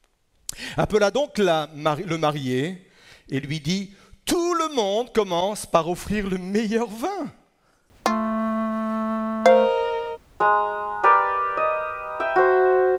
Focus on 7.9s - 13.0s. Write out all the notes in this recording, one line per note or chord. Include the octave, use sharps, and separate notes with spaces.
A3 F4
A#4 C5 D#5 F5
G#3 A#5
G4 A#4 B4 D5
D#5
E5 G5
F#4 C5